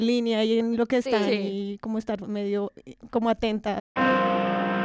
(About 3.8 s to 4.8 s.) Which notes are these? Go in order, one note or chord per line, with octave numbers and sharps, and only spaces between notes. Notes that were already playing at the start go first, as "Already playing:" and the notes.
G2 F3 A#3 C4